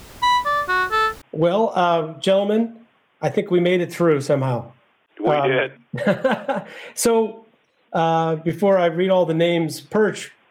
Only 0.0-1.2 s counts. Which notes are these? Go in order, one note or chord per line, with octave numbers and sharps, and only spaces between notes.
B5
D5
F#4
A4